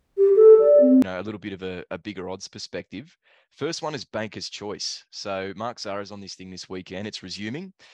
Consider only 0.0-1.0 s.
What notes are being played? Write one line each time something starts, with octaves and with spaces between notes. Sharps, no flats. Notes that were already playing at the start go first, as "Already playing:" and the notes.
G4
A4
D5
C4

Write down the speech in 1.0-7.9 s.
know, a little bit of a, a bigger odds perspective. First one is Banker's Choice. So Mark Zahra's on this thing this weekend. It's resuming.